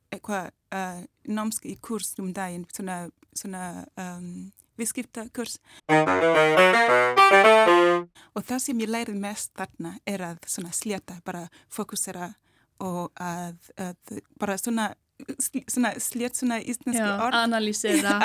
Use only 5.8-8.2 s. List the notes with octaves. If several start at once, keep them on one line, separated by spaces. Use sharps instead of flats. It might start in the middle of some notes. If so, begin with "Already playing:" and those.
D#3
F#2
E3
D#3
F#3
A#3
B2
G4
G3
A3
F3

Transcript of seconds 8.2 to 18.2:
og það sem ég lærið mest þarna er að svona sleta, bara fokusera og að, að bara svona, svona slet svona íslensku Já, orð. analýsera.